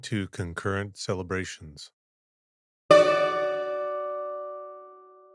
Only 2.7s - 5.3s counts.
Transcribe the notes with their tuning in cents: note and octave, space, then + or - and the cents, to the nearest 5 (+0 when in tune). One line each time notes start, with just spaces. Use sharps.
F#4 +15 D5 +0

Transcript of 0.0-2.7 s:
to concurrent celebrations.